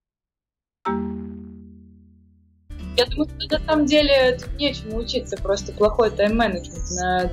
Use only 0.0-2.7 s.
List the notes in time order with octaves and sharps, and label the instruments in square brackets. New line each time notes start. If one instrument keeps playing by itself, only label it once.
[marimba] E2 G3 A#3 G4 A#5 E6